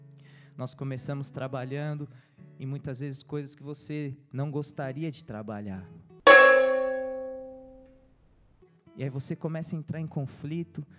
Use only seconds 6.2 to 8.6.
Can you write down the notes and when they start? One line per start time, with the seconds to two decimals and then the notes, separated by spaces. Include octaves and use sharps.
6.27 C4 C#5